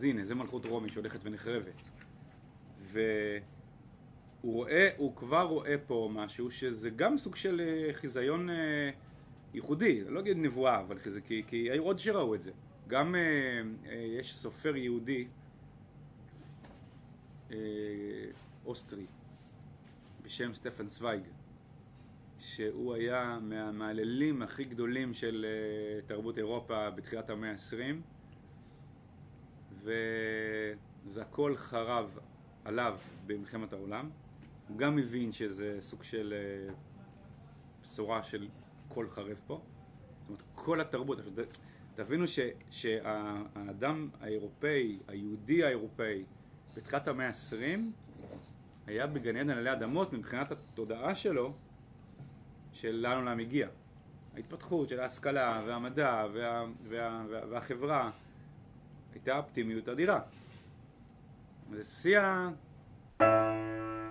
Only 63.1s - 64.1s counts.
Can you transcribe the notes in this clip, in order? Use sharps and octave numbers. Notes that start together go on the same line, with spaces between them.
A2 C#5 E5 E6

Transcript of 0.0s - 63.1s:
הנה, זה מלכות רומי שהולכת ונחרבת. והוא רואה, הוא כבר רואה פה משהו שזה גם סוג של חיזיון ייחודי, אני לא אגיד נבואה, אבל חיזה, כי, כי היו עוד שראו את זה. גם יש סופר יהודי אוסטרי בשם סטפן צוויג, שהוא היה מהמעללים הכי גדולים של תרבות אירופה בתחילת המאה ה-20 וזה הכל חרב עליו במלחמת העולם הוא גם מבין שזה סוג של אה, בשורה של כל חרב פה. זאת אומרת, כל התרבות, תבינו ש, שהאדם האירופאי, היהודי האירופאי, בתחילת המאה ה-20, היה בגן עדן עלי אדמות מבחינת התודעה שלו, של לאן עולם הגיע. ההתפתחות של ההשכלה והמדע וה, וה, וה, והחברה הייתה אופטימיות אדירה. זה שיא